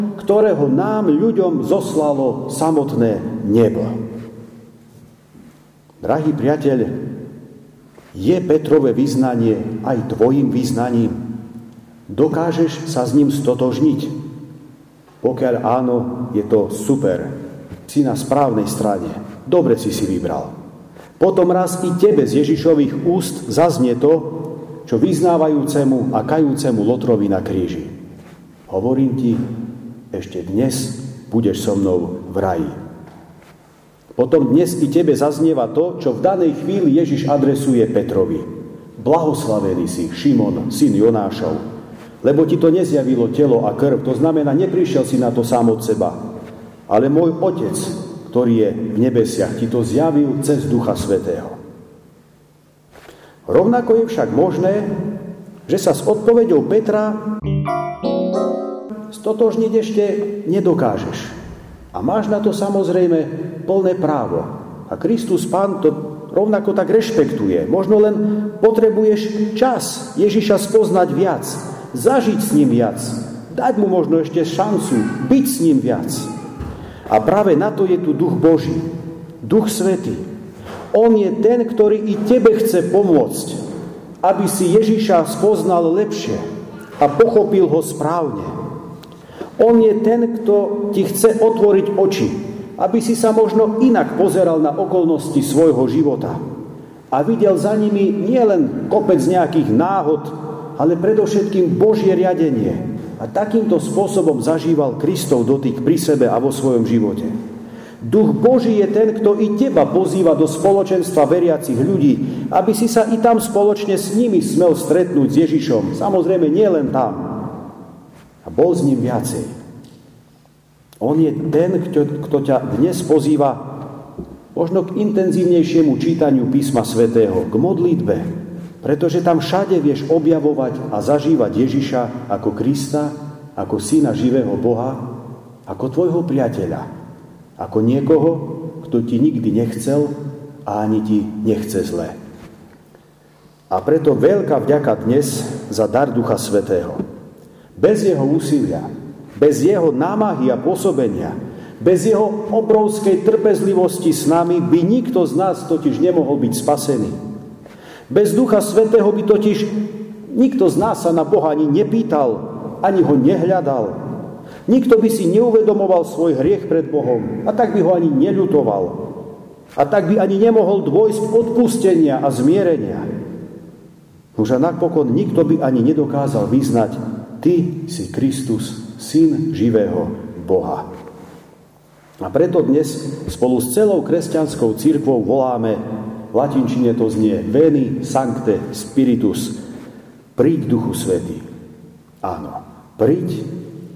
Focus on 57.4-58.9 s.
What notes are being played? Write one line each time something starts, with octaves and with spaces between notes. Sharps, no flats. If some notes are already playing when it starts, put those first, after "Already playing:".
D2 D3 G3
F4 E5 F5 B5 C#6 D6
F#3 A3 B3 C#4 E4
C#4 F#4 G4 C5 D#5 E5